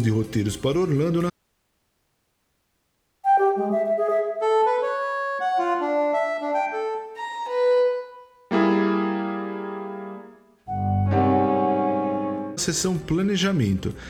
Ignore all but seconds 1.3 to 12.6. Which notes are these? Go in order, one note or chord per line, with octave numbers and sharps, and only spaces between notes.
G5
G4
G#3
E5
E5
G#4
E5
A4
B4
C#5
F#5
F4
D4
E5
D4
G5
A4
A#5
B4
G3 A#3 E4 G#4
G1 F#5
G#2 C3 G3 A#3 C#4